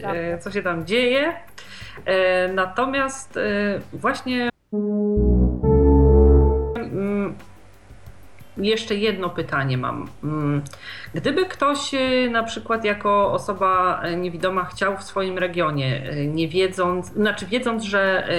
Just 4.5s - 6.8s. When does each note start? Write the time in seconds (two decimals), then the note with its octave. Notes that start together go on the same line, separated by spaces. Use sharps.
4.72 G#3
5.16 B1
5.63 C#2 A4